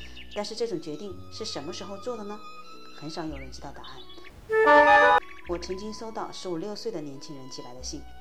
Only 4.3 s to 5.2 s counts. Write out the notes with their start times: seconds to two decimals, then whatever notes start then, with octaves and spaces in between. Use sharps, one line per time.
4.50 A4
4.66 D4 D5 A#5
4.86 D5 G#5 D#6
5.01 B4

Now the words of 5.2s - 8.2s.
我曾经收到十五六岁的年轻人寄来的信，